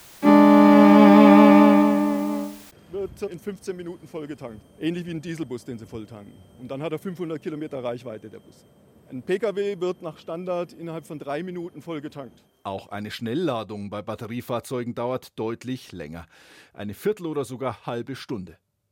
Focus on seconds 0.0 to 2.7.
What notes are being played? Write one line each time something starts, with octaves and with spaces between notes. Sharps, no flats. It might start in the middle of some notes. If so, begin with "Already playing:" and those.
G#3 D4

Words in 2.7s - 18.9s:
wird in 15 Minuten voll getankt. Ähnlich wie ein Dieselbus, den Sie voll tanken. Und dann hat er 500 Kilometer Reichweite, der Bus. Ein Pkw wird nach Standard innerhalb von drei Minuten voll getankt. Auch eine Schnellladung bei Batteriefahrzeugen dauert deutlich länger. Eine Viertel oder sogar halbe Stunde.